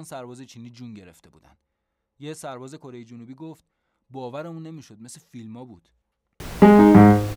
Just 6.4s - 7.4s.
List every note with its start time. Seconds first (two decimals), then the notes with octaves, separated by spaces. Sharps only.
6.62 G#3
6.79 D#4
6.95 G#2